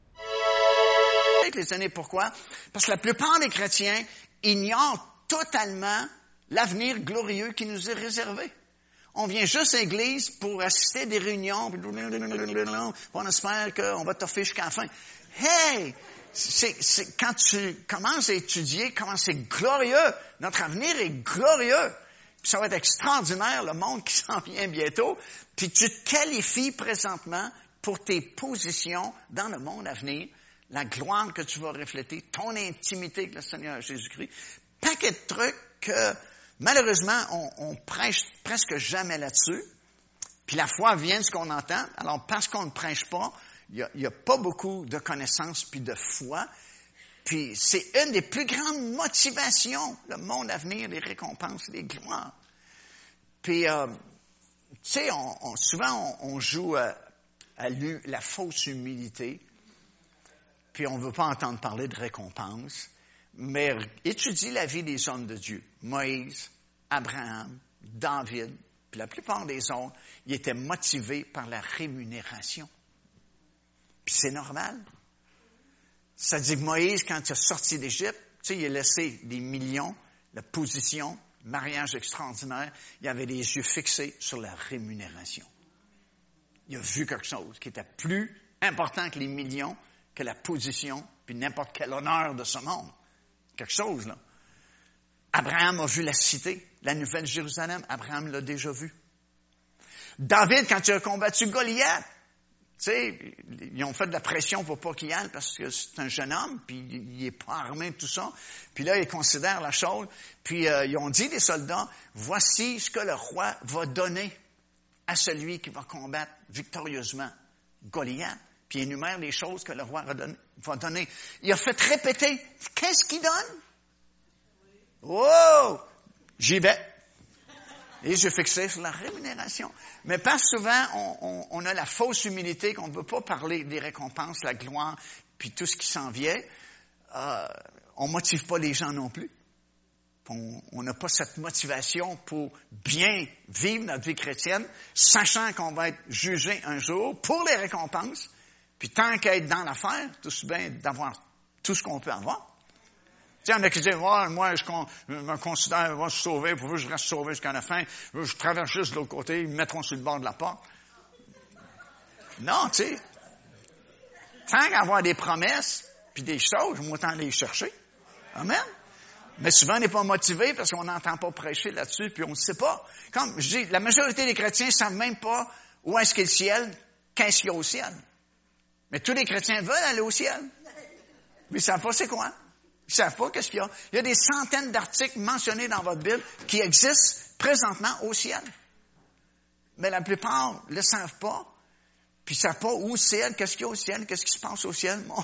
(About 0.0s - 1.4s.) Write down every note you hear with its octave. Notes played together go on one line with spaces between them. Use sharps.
A4 C#5 E5 B5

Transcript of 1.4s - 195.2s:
avec les années pourquoi. Parce que la plupart des chrétiens ignorent totalement l'avenir glorieux qui nous est réservé. On vient juste à l'église pour assister à des réunions, puis on espère qu'on va t'offrir jusqu'à la fin. Hey! Quand tu commences à étudier comment c'est glorieux, notre avenir est glorieux. Puis ça va être extraordinaire, le monde qui s'en vient bientôt. Puis tu te qualifies présentement pour tes positions dans le monde à venir, la gloire que tu vas refléter, ton intimité avec le Seigneur Jésus-Christ. Paquet de trucs que, malheureusement, on, prêche presque jamais là-dessus. Puis la foi vient de ce qu'on entend. Alors, parce qu'on ne prêche pas, il n'y a, pas beaucoup de connaissances puis de foi. Puis c'est une des plus grandes motivations, le monde à venir, les récompenses, les gloires. Puis, euh, tu sais, souvent on, joue à, à la fausse humilité, puis on ne veut pas entendre parler de récompense, mais étudie la vie des hommes de Dieu. Moïse, Abraham, David, puis la plupart des autres, ils étaient motivés par la rémunération. Puis c'est normal. Ça dit que Moïse, quand il est sorti d'Égypte, tu sais, il a laissé des millions, la position, mariage extraordinaire, il avait les yeux fixés sur la rémunération. Il a vu quelque chose qui était plus important que les millions, que la position, puis n'importe quel honneur de ce monde. Chose, là. Abraham a vu la cité, la nouvelle Jérusalem. Abraham l'a déjà vu. David, quand il a combattu Goliath, tu sais, ils ont fait de la pression pour pas qu'il aille parce que c'est un jeune homme, puis il est pas armé tout ça. Puis là, ils considèrent la chose. Puis euh, ils ont dit les soldats, voici ce que le roi va donner à celui qui va combattre victorieusement Goliath. Puis énumère les choses que le roi va donner. Il a fait répéter, qu'est-ce qu'il donne? Oh! J'y vais. Et je fixais sur la rémunération. Mais pas souvent, on, a la fausse humilité qu'on ne veut pas parler des récompenses, la gloire, puis tout ce qui s'en vient. Euh, on motive pas les gens non plus. On n'a pas cette motivation pour bien vivre notre vie chrétienne, sachant qu'on va être jugé un jour pour les récompenses. Puis tant qu'à être dans l'affaire, tout bien d'avoir tout ce qu'on peut avoir. Tu sais, il y en a qui disent, moi, je, me considère, je vais se sauver, pour que je reste sauvé jusqu'à la fin. Je traverse juste de l'autre côté, ils me mettront sur le bord de la porte. Non, tu sais. Tant qu'avoir des promesses, puis des choses, moi, tant les chercher. Amen. Mais souvent, on n'est pas motivé parce qu'on n'entend pas prêcher là-dessus, puis on ne sait pas. Comme je dis, la majorité des chrétiens ne savent même pas où est-ce qu'est le ciel, qu'est-ce qu'il y a au ciel. Mais tous les chrétiens veulent aller au ciel. Mais ils ne savent pas c'est quoi. Ils savent pas qu'est-ce qu'il y a. Il y a des centaines d'articles mentionnés dans votre Bible qui existent présentement au ciel. Mais la plupart ne le savent pas. Puis ils savent pas où c'est, qu'est-ce qu'il y a au ciel, qu'est-ce qui se passe au ciel.